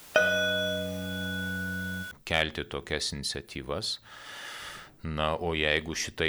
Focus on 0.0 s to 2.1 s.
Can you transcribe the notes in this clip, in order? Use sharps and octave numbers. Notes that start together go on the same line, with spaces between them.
F#2 B4 D#5 F#6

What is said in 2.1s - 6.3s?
kelti tokias iniciatyvas. Na, o jeigu šita